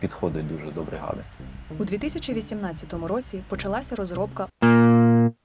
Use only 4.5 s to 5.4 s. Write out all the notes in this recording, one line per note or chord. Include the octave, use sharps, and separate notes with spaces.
A#2 A#3